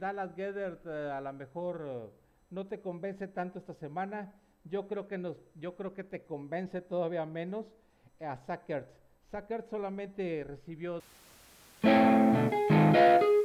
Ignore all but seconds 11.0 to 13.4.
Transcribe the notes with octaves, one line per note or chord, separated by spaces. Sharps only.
A3 C4 E4 C#5 G5
B2 D3 A3
G#4
D#3 G#3 F4 G#4 A4
F4 B4 D#5 F5
G#4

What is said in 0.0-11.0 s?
Dallas Gedert eh, a lo mejor eh, no te convence tanto esta semana, yo creo que, nos, yo creo que te convence todavía menos a Sackers. Sackers solamente recibió